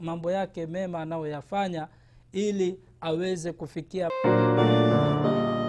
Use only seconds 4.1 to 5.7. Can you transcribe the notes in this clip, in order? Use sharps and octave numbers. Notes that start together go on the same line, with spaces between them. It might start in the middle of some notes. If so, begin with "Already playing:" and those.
Already playing: C5
A#2 F#3 A#3 D4 F#4
A#2 F#3 A3 D4 F#4 D5
F#1 F#2 D3
A#1 A#2 G3 D#5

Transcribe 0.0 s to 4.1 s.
mambo yake mema anayoyafanya ili aweze kufikia